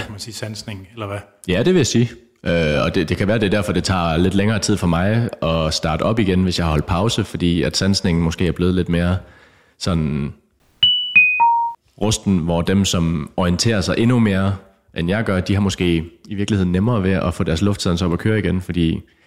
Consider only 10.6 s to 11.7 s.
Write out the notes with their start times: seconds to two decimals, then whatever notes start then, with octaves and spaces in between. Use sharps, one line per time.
10.83 F#7
11.16 D#7
11.40 A#5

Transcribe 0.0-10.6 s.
Kan man sige, sansning, eller hvad? Ja, det vil jeg sige. Øh, og det, det kan være, det er derfor, det tager lidt længere tid for mig at starte op igen, hvis jeg har holdt pause, fordi at sansningen måske er blevet lidt mere sådan